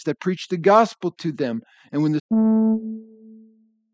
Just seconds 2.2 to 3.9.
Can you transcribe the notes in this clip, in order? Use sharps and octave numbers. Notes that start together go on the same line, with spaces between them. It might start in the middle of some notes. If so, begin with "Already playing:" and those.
A3